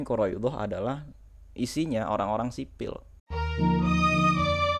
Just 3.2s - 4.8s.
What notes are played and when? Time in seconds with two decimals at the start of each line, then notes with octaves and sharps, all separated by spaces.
3.30 D#2 A#4 A#5
3.58 D3 F3 A#3 D#4
3.85 D#2 D#5 D#6
4.12 D3 F3 A#3 D#4
4.39 F2 D5 D6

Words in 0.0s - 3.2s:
Quraidah adalah isinya orang-orang sipil